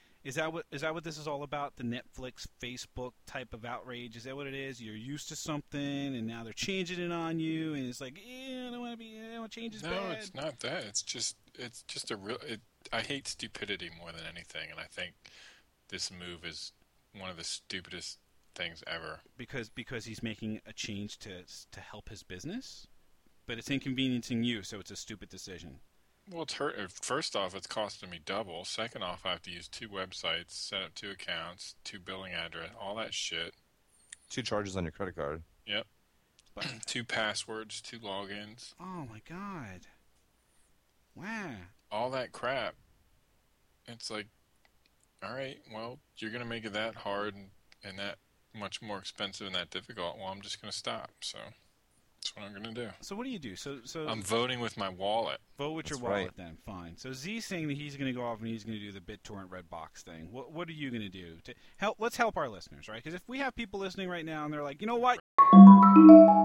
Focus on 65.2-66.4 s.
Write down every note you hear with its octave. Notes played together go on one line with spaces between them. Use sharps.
C#6
G3
B5
E6
D#4
E5
G#5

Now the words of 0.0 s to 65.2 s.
is that what is that what this is all about? The Netflix, Facebook type of outrage? Is that what it is? You're used to something, and now they're changing it on you, and it's like, yeah, I don't want to be. I don't want to change is No, bad. it's not that. It's just it's just a real. It, I hate stupidity more than anything, and I think this move is one of the stupidest things ever. because because he's making a change to to help his business, but it's inconveniencing you, so it's a stupid decision. Well, it's hurt. uh, First off, it's costing me double. Second off, I have to use two websites, set up two accounts, two billing address, all that shit. Two charges on your credit card. Yep. But two passwords, two logins, oh my god, wow. All that crap. It's like, all right, well, you're gonna make it that hard and, and that much more expensive and that difficult. Well, I'm just gonna stop. So that's what I'm gonna do. So what do you do? So so I'm voting with my wallet. vote with your wallet right. then. Fine. So Z's saying that he's going to go off and he's going to do the BitTorrent Red Box thing. What what are you going to do to help? Let's help our listeners, right? Because if we have people listening right now and they're like, you know what?